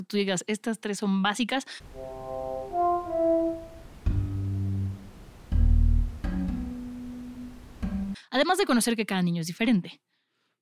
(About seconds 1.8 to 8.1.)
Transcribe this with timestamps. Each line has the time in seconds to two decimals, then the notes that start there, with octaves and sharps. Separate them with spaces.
1.94 C3
2.71 F4
3.06 E4
4.06 G2
5.52 D#1
6.24 F#3 C#4
6.48 B3
7.82 G3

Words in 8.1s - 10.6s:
además de conocer que cada niño es diferente.